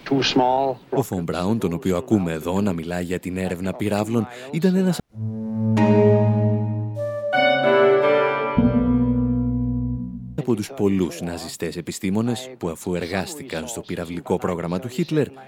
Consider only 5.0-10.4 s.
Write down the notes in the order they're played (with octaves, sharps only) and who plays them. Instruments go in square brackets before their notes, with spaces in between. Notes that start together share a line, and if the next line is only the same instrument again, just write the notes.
[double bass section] A2
[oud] G#3 D#4
[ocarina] D5
[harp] C#3 C4 [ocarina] D5 [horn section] F#5
[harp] A#2 [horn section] D4 E4 [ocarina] G4
[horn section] G3 D4 [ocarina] A4
[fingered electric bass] B1 A#3 B3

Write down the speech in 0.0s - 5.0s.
ο Φον Μπράουν, τον οποίο ακούμε εδώ να μιλάει για την έρευνα πυράβλων, ήταν ένας